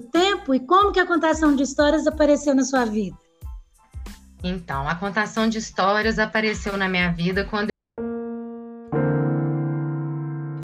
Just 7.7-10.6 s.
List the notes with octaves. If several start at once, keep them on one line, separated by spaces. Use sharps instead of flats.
A#3
D3 E3 A#3 C4 A#4 C5